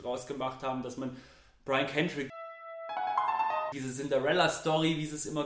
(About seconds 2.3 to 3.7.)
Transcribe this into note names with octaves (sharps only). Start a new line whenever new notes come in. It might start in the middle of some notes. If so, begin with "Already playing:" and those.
Already playing: E5
G#5
F#5
G#5
C6
A5
A5
D#5